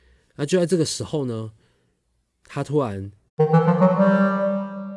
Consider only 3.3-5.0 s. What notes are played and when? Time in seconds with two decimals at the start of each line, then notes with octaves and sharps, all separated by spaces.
3.39 D#3
3.53 E3
3.67 F3
3.81 F#3
3.95 G3